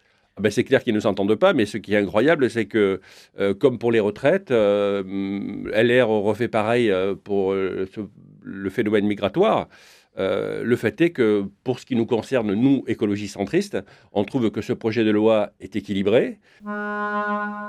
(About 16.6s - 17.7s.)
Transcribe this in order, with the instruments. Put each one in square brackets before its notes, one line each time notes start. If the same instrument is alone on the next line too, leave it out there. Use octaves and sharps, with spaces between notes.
[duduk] G#3